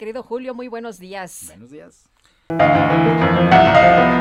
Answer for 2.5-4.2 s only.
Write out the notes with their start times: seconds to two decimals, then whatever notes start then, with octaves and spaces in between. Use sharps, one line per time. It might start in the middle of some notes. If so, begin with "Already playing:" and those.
Already playing: E3
2.59 D2 D#5 F5
2.75 D2
2.90 E3
3.06 A#3
3.21 F2
3.36 F3
3.51 C2 E5 F#5
3.67 C2
3.74 D#5 F5
3.83 F3
3.98 B3